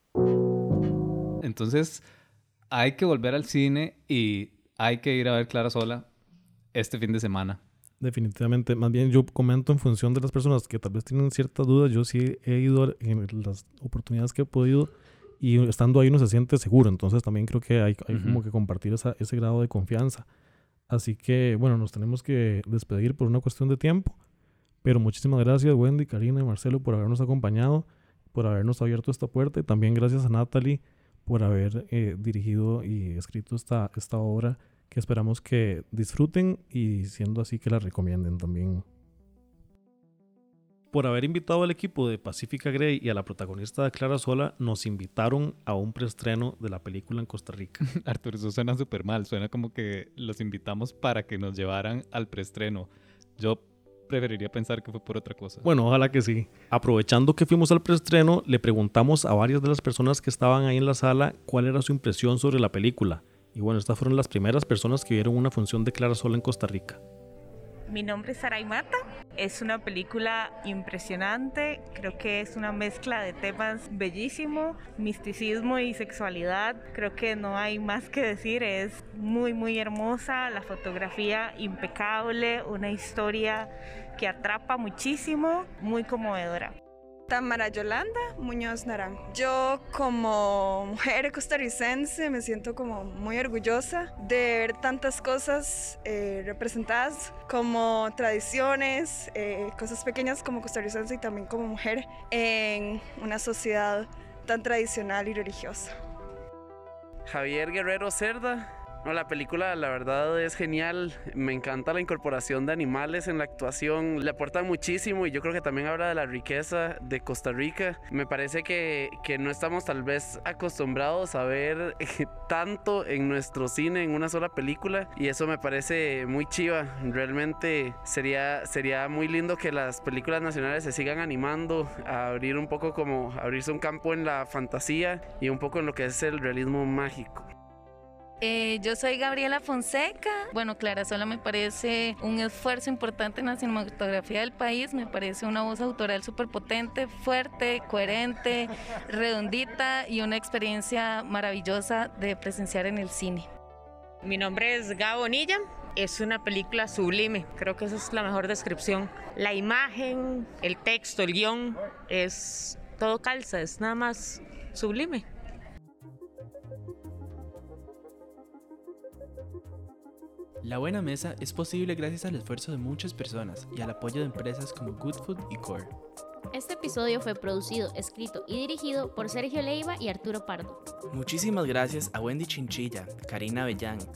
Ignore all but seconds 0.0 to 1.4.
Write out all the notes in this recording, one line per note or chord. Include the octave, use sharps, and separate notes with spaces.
B2 F#3 B3 F#4 A4
G#1 G#2 F#3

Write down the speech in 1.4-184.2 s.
Entonces, hay que volver al cine y hay que ir a ver Clara Sola este fin de semana. Definitivamente. Más bien yo comento en función de las personas que tal vez tienen ciertas dudas. Yo sí he ido en las oportunidades que he podido y estando ahí uno se siente seguro. Entonces también creo que hay, como que compartir ese grado de confianza. Así que bueno, nos tenemos que despedir por una cuestión de tiempo. Pero muchísimas gracias Wendy, Karina y Marcelo por habernos acompañado, por habernos abierto esta puerta y también gracias a Natalie por haber eh, dirigido y escrito esta, esta obra que esperamos que disfruten y siendo así que la recomienden también. Por haber invitado al equipo de Pacifica Grey y a la protagonista de Clara Sola, nos invitaron a un preestreno de la película en Costa Rica. Arturo, eso suena súper mal. Suena como que los invitamos para que nos llevaran al preestreno. Yo preferiría pensar que fue por otra cosa. Bueno, ojalá que sí. Aprovechando que fuimos al preestreno, le preguntamos a varias de las personas que estaban ahí en la sala cuál era su impresión sobre la película. Y bueno, estas fueron las primeras personas que vieron una función de Clara Sola en Costa Rica. Mi nombre es Saray Mata. Es una película impresionante. Creo que es una mezcla de temas bellísimo, misticismo y sexualidad. Creo que no hay más que decir. Es muy, muy hermosa. La fotografía impecable. Una historia que atrapa muchísimo. Muy conmovedora. Tamara Yolanda Muñoz Naranjo. Yo como mujer costarricense me siento como muy orgullosa de ver tantas cosas eh, representadas como tradiciones, eh, cosas pequeñas como costarricense y también como mujer en una sociedad tan tradicional y religiosa. Javier Guerrero Cerda, No, la película la verdad es genial, me encanta la incorporación de animales en la actuación, le aportan muchísimo y yo creo que también habla de la riqueza de Costa Rica. Me parece que, que no estamos tal vez acostumbrados a ver tanto en nuestro cine en una sola película y eso me parece muy chiva. Realmente sería, sería muy lindo que las películas nacionales se sigan animando a abrir un poco como abrirse un campo en la fantasía y un poco en lo que es el realismo mágico. Eh, yo soy Gabriela Fonseca. Bueno, Clara Sola me parece un esfuerzo importante en la cinematografía del país. Me parece una voz autoral súper potente, fuerte, coherente, redondita y una experiencia maravillosa de presenciar en el cine. Mi nombre es Gabo Bonilla. Es una película sublime. Creo que esa es la mejor descripción. La imagen, el texto, el guion, es todo calza, es nada más sublime. La Buena Mesa es posible gracias al esfuerzo de muchas personas y al apoyo de empresas como Good Food y Core. Este episodio fue producido, escrito y dirigido por Sergio Leiva y Arturo Pardo. Muchísimas gracias a Wendy Chinchilla, Karina Bellán,